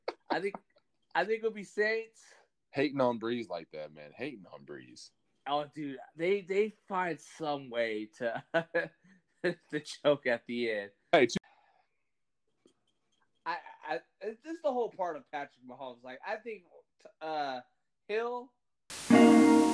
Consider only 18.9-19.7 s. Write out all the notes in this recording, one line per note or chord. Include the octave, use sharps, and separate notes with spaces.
A#3 C#4 D#4 F#4 A#4 F5